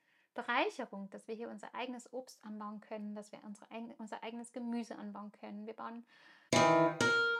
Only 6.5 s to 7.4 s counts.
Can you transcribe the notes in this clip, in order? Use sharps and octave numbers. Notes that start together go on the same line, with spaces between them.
D#3 E3
A#4